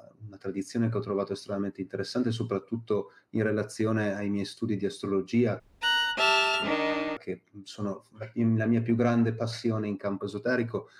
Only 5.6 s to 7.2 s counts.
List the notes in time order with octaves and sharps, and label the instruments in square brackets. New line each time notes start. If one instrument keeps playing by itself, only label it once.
[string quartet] A#5 F#6
G4 E5 A5 F6
D#3 D4 D#4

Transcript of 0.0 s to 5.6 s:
una tradizione che ho trovato estremamente interessante, soprattutto in relazione ai miei studi di astrologia,